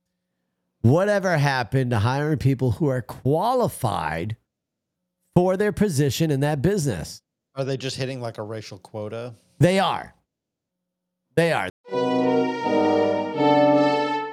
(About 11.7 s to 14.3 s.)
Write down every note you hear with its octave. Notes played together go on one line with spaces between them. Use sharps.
C3 D#3 F#3 B4
A#4
G#2 D#3 G3 B3 D#4
C#3 F#3 B3 D4 A4
A4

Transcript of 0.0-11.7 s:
Whatever happened to hiring people who are qualified for their position in that business? Are they just hitting like a racial quota? They are. They are.